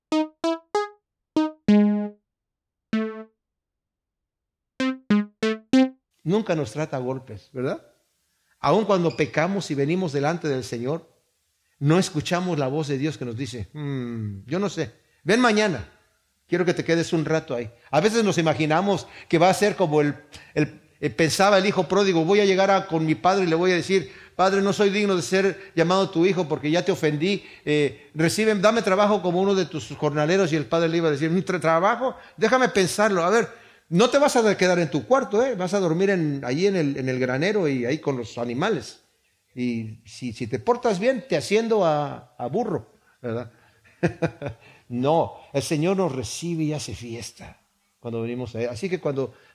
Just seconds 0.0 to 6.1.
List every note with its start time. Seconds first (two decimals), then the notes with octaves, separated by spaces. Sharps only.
0.12 D#4
0.44 E4
0.75 G#4
1.36 D#4
1.68 G#3
2.93 A3
4.80 C4
5.10 G#3
5.43 A3
5.73 C4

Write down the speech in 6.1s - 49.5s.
Nunca nos trata a golpes, ¿verdad? Aun cuando pecamos y venimos delante del Señor, no escuchamos la voz de Dios que nos dice, hmm, yo no sé, ven mañana, quiero que te quedes un rato ahí. A veces nos imaginamos que va a ser como el, el eh, pensaba el hijo pródigo, voy a llegar con mi padre y le voy a decir, padre, no soy digno de ser llamado tu hijo porque ya te ofendí, eh, reciben, dame trabajo como uno de tus jornaleros y el padre le iba a decir, ¿un trabajo? Déjame pensarlo, a ver, no te vas a quedar en tu cuarto, ¿eh? vas a dormir en, el, en el granero y ahí con los animales. Y si, te portas bien, te haciendo a, a burro, ¿verdad? no, el Señor nos recibe y hace fiesta cuando venimos a Él. Así que cuando